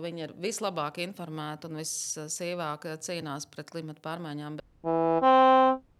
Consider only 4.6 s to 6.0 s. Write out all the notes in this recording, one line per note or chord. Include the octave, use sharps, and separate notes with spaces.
E3
C4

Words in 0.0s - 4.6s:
viņi ir vislabāk informēti un vissīvāk cīnās pret klimata pārmaiņām.